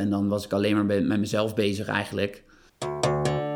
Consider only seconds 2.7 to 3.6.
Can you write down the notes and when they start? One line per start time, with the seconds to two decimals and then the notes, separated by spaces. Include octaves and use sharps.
2.82 D2
3.03 D2
3.25 D3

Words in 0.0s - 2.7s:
En dan was ik alleen maar met mezelf bezig eigenlijk.